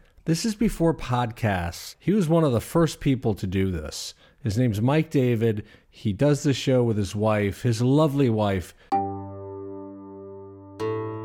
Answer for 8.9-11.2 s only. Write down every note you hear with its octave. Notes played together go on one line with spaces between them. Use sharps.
G2 G5
A2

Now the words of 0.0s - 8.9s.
This is before podcasts. He was one of the first people to do this. His name's Mike David. He does the show with his wife, his lovely wife,